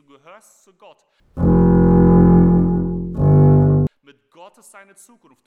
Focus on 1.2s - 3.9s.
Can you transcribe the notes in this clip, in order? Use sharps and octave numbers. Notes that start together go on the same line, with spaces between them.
F1
G1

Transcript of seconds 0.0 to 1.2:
Du gehörst zu Gott.